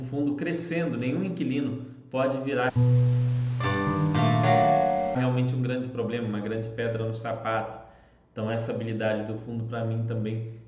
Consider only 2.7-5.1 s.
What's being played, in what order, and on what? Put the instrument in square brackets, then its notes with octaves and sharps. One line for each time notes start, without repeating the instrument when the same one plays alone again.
[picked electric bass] B2
[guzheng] G2 D5
[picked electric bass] D#3
[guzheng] A#2 A3
F#3 A3 A#3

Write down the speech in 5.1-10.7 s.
realmente um grande problema, uma grande pedra no sapato. Então, essa habilidade do fundo, para mim, também